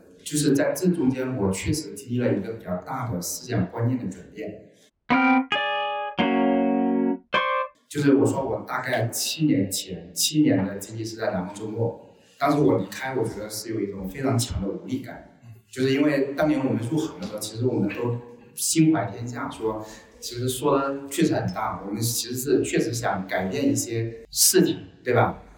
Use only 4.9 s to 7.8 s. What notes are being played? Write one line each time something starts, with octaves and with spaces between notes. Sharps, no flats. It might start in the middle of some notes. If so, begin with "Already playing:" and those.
B3 C4 G5 F6
G#4 D5
F#3 A#3 C#4 F#4
C5 D5 C6 C#6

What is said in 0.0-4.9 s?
就是在这中间，我确实经历了一个比较大的思想观念的转变。